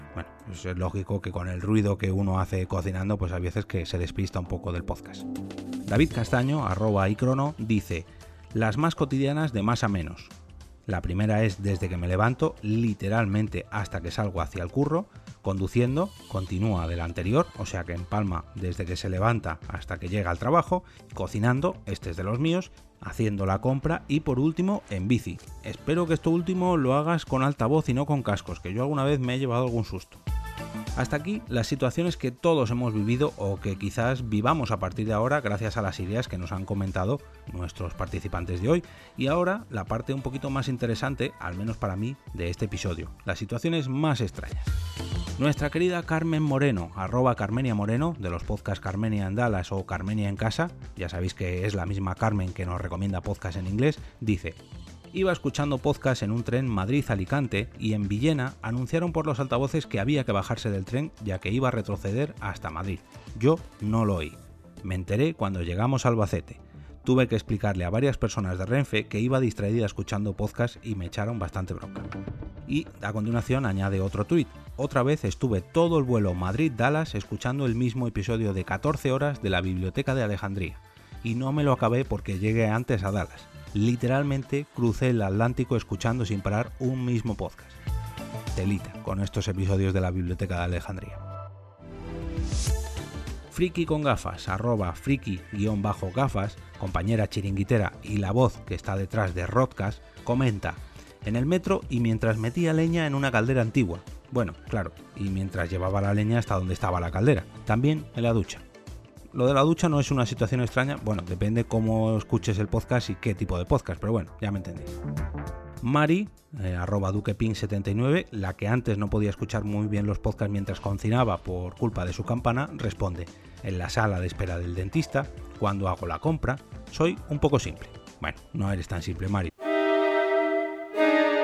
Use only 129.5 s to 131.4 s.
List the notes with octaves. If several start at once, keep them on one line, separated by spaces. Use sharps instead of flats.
D#4 G4 E5
D4 D#4 G#4 D#5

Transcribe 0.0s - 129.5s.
Bueno, es lógico que con el ruido que uno hace cocinando, pues a veces que se despista un poco del podcast. David Castaño, arroba crono, dice, las más cotidianas de más a menos. La primera es desde que me levanto, literalmente hasta que salgo hacia el curro, conduciendo, continúa del anterior, o sea que en palma desde que se levanta hasta que llega al trabajo, cocinando, este es de los míos, haciendo la compra y por último en bici. Espero que esto último lo hagas con altavoz y no con cascos, que yo alguna vez me he llevado algún susto. Hasta aquí las situaciones que todos hemos vivido o que quizás vivamos a partir de ahora gracias a las ideas que nos han comentado nuestros participantes de hoy. Y ahora la parte un poquito más interesante, al menos para mí, de este episodio, las situaciones más extrañas. Nuestra querida Carmen Moreno, arroba Carmenia Moreno, de los podcasts Carmenia en Dallas o Carmenia en Casa, ya sabéis que es la misma Carmen que nos recomienda podcast en inglés, dice, iba escuchando podcast en un tren Madrid-Alicante y en Villena anunciaron por los altavoces que había que bajarse del tren ya que iba a retroceder hasta Madrid. Yo no lo oí. Me enteré cuando llegamos a Albacete. Tuve que explicarle a varias personas de Renfe que iba distraída escuchando podcast y me echaron bastante bronca. Y a continuación añade otro tuit. Otra vez estuve todo el vuelo Madrid-Dallas escuchando el mismo episodio de 14 horas de la Biblioteca de Alejandría. Y no me lo acabé porque llegué antes a Dallas literalmente crucé el Atlántico escuchando sin parar un mismo podcast. Telita con estos episodios de la Biblioteca de Alejandría. Friki con gafas, arroba friki-gafas, compañera chiringuitera y la voz que está detrás de Rodcast, comenta, en el metro y mientras metía leña en una caldera antigua. Bueno, claro, y mientras llevaba la leña hasta donde estaba la caldera. También en la ducha. Lo de la ducha no es una situación extraña, bueno, depende cómo escuches el podcast y qué tipo de podcast, pero bueno, ya me entendéis. Mari, eh, arroba duquepin79, la que antes no podía escuchar muy bien los podcasts mientras cocinaba por culpa de su campana, responde, en la sala de espera del dentista, cuando hago la compra, soy un poco simple. Bueno, no eres tan simple, Mari.